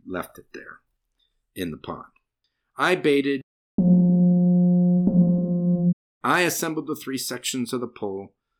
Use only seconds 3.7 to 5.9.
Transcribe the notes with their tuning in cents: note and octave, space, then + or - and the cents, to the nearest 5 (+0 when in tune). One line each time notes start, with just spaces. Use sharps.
F3 +30
F3 +10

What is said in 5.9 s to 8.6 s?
I assembled the three sections of the pole,